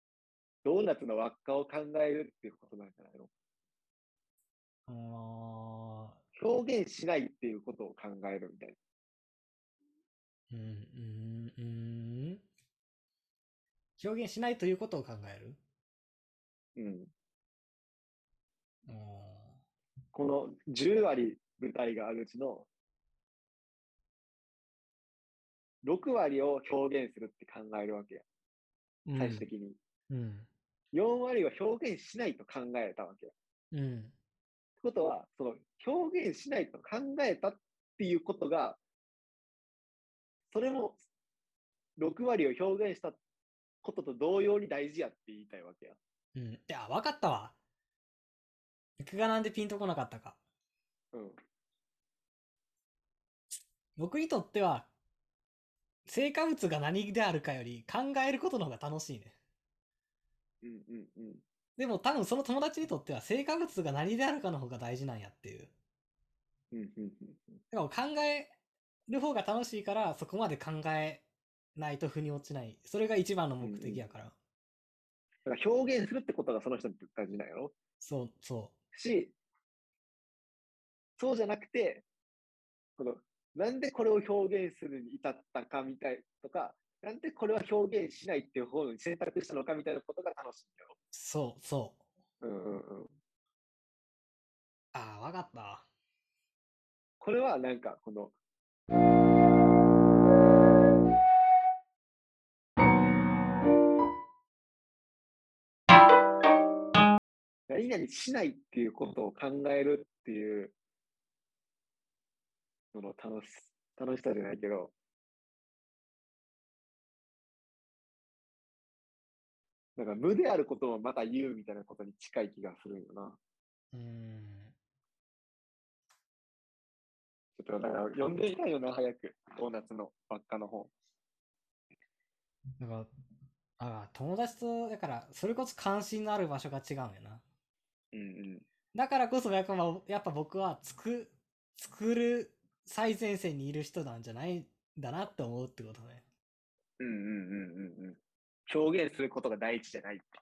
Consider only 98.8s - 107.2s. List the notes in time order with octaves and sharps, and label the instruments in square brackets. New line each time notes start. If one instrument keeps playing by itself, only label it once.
[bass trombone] A#1 [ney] F5
[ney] C#5
F#5
[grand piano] D#2 B2 F#3 C5 A#5 C#7
D4 F4 A#4 D5
B5
[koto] G3 E4 [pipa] F4 C6
[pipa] B4
D#4 G4 C#5
[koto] G#3